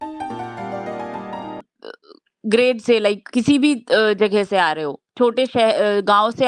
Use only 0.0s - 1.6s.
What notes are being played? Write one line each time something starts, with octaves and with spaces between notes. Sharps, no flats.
D#4 A5
G5
A#2
F#5
G3 F5
D5
A#3 D#5
G#5
G3 A5
A#5
D#4